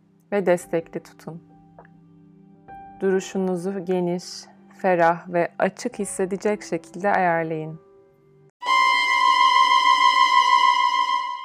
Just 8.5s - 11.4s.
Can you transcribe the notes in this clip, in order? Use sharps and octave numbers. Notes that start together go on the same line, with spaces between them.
B5 C6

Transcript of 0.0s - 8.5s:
ve destekli tutun. Duruşunuzu geniş, ferah ve açık hissedecek şekilde ayarlayın.